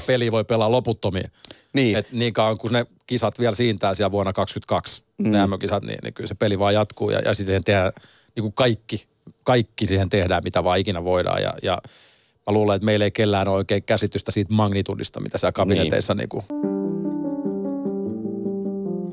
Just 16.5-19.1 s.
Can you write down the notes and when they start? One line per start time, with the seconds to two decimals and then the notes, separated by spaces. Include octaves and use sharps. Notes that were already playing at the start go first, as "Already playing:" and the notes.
Already playing: D4
16.63 G3
16.84 E3
17.05 D4
17.24 C#4
17.45 G3
17.65 C#4
17.85 G3
18.06 A2
18.25 G3
18.45 G3
18.65 G3
18.85 F3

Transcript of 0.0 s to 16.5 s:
peli voi pelaa loputtomiin. Niin. Et niin kauan kun ne kisat vielä siintää siellä vuonna 2022, mm. nämä MM-kisat, niin, niin kyllä se peli vaan jatkuu ja, ja sitten tehdään niin kuin kaikki, kaikki siihen tehdään, mitä vaan ikinä voidaan. Ja, ja mä luulen, että meillä ei kellään ole oikein käsitystä siitä magnitudista, mitä siellä kabineteissa, niin. Niin kuin,